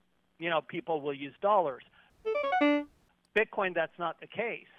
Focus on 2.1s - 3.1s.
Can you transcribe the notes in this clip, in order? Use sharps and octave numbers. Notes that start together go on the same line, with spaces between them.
A4
D5
C#5
F#5
D4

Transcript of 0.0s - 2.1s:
you know, people will use dollars.